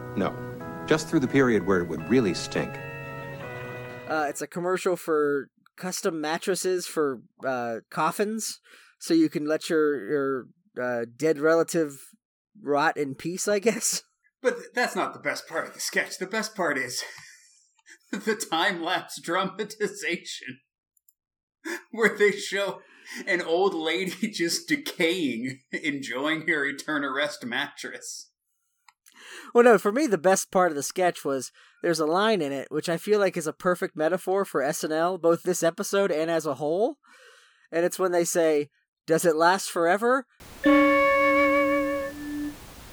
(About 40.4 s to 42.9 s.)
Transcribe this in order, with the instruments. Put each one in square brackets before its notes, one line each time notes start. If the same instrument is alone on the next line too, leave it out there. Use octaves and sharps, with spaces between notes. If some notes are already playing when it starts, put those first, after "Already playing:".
[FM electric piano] D4 A6 [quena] C#5